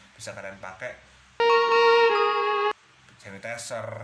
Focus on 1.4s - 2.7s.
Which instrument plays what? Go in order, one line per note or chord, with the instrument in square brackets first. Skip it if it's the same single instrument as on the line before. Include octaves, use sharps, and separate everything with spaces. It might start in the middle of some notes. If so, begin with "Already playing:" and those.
Already playing: [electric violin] A#4
[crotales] C#6
[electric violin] A#4 [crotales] C#6
[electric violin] G#4 [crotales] D#6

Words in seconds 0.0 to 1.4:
bisa kalian pakai